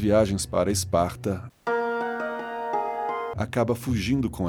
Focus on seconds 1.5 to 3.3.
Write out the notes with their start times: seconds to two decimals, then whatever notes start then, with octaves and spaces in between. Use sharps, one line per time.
1.67 A#3
2.01 F#5
2.20 D#5
2.39 A#5
2.73 G#4
3.09 C6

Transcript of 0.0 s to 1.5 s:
viagens para Esparta,